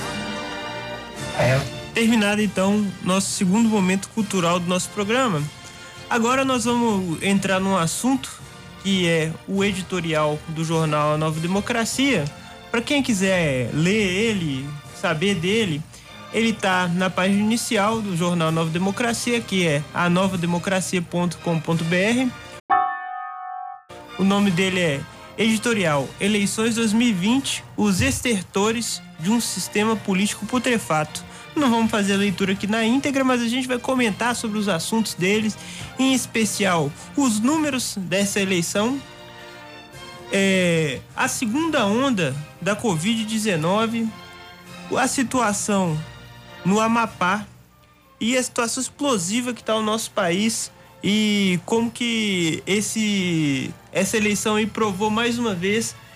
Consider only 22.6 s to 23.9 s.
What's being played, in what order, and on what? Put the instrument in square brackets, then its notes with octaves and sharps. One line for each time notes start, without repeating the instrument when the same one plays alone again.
[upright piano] F#5 G5 C#6 D#6 E6 A6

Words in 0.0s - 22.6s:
É, Terminado então nosso segundo momento cultural do nosso programa. Agora nós vamos entrar num assunto que é o editorial do jornal A Nova Democracia. Para quem quiser ler ele, saber dele, ele está na página inicial do jornal Nova Democracia, que é anovademocracia.com.br.